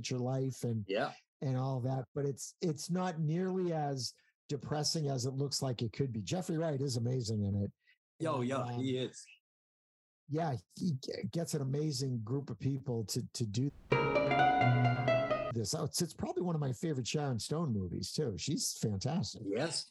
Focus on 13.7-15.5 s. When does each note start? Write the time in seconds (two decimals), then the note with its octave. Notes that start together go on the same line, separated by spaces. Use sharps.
13.92 C#2 A#4
14.15 D5
14.27 C#2 F5
14.39 F#5
14.61 B2 F5
14.85 F5
14.96 C#2
15.08 E5
15.31 D#5